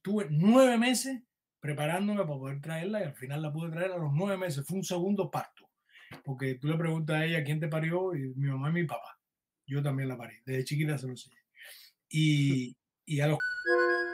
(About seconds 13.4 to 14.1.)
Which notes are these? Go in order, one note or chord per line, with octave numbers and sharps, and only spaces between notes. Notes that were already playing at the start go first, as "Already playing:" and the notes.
Already playing: F#6
F4 B4 G#6
F#6
G#6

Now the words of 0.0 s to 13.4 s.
tuve nueve meses preparándome para poder traerla y al final la pude traer a los nueve meses. Fue un segundo parto. Porque tú le preguntas a ella quién te parió y mi mamá y mi papá. Yo también la parí. Desde chiquita se lo sé. Y, y a los